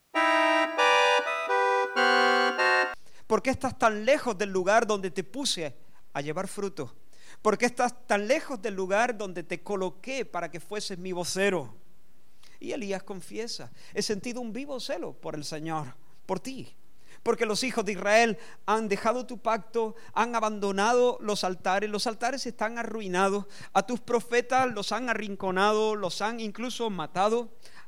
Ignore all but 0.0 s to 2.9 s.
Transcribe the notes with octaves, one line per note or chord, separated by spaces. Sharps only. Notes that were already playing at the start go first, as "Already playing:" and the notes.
D#4 E4 E5 G5 A#5
B4 D5 G5 G#5 A#5 D6
E5 D#6
G4 B4
B3 G4 C5 C#6 F6 F#6
F#4 C5 D#5 A5 F6